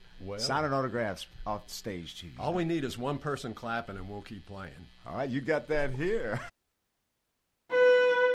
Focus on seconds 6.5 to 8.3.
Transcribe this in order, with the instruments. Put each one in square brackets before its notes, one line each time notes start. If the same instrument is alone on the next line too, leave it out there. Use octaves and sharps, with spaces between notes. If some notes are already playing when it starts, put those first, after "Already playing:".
[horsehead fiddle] B4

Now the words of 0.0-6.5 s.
Well- signing autographs off stage to you. All we need is one person clapping, and we'll keep playing. All right, you got that here.